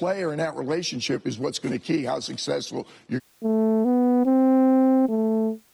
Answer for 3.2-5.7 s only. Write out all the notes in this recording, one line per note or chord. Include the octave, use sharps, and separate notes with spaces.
A3
B3
C4
A3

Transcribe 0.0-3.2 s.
player in that relationship is what's going to key how successful you're